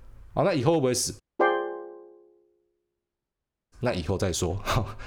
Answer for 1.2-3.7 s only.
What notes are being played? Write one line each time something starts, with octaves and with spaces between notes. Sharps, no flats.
F4 G#4 C5 D5 G5 C6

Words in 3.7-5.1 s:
那以后再说。好，